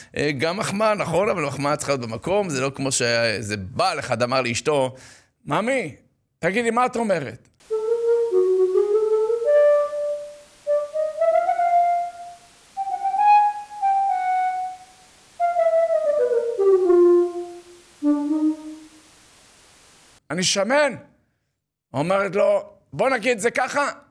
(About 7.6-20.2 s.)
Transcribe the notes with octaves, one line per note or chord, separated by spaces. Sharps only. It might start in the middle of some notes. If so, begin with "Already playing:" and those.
A4
A#4
A#4
F#4
F#4
G#4
A4
A4
A#4
D5
D5
D#5
E5
F5
F#5
F5
G5
F#5
G5
G#5
G5
F#5
F5
E5
E5
D#5
D5
B4
A#4
G4
F#4
F4
D4
D#4